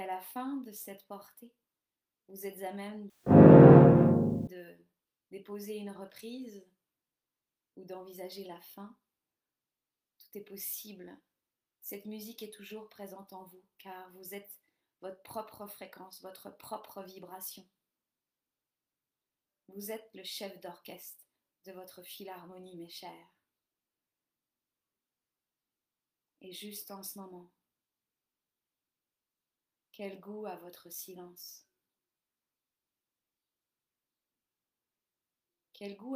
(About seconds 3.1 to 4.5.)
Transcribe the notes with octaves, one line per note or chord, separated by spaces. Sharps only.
G#1 D#2 C#3 F3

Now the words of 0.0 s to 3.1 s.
à la fin de cette portée, vous êtes à même